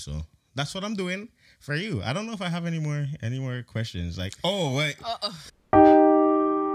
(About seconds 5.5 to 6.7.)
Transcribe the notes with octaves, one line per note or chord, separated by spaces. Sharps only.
D#4 G4